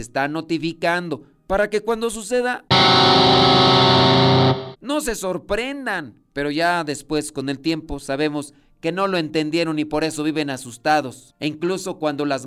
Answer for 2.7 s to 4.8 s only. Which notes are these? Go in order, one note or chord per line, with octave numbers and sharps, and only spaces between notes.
C3 F#3